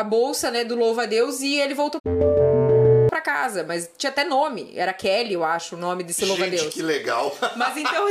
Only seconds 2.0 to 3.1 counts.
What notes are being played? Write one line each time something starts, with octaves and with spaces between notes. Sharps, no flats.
F2 A4
F2 D5
C3 A4
B3
B2 A4
A4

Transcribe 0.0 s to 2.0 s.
bolsa, né, do louva a Deus e ele voltou